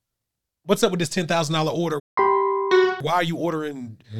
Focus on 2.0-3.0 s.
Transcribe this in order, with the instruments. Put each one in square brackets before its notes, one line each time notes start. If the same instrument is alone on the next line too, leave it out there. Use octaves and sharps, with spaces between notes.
[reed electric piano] G4 B5 C6
[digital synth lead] F#4